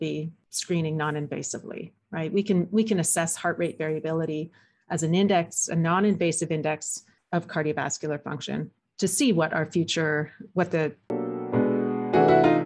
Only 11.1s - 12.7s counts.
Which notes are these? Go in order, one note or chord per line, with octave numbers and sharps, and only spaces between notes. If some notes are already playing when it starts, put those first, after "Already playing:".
Already playing: B2 F#3 A#3 D4 G4 A4
B2 G#3 B3 D4
C3 E3 A3 D4 F#4 G#4
E4 F#4
D#4 F4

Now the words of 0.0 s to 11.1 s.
be screening non-invasively, right? We can we can assess heart rate variability as an index, a non-invasive index of cardiovascular function to see what our future, what the,